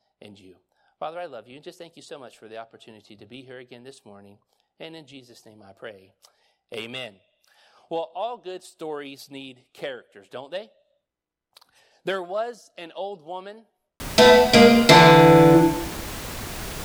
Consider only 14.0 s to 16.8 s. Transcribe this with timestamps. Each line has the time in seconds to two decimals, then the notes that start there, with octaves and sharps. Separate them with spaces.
14.18 A3 B3
14.53 G#3 A#3
14.89 D3 E3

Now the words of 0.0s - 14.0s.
and you. Father, I love you and just thank you so much for the opportunity to be here again this morning. And in Jesus' name I pray. Amen. Well, all good stories need characters, don't they? There was an old woman